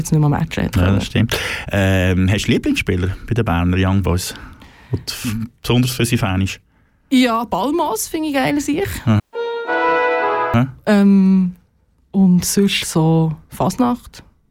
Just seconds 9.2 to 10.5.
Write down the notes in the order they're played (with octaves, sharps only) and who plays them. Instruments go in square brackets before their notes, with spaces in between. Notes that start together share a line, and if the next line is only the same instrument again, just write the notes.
[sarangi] A#4
[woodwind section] D4 A4 F#5 [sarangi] E4 [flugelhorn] B4
[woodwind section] B2 [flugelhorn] G#4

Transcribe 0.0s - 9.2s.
jetzt nicht mehr Match hätten. Ja, das stimmt. Ähm, hast du Lieblingsspieler bei den Berner Young Boys, der besonders für sie Fan ist? Ja, Balmas finde ich geil sich.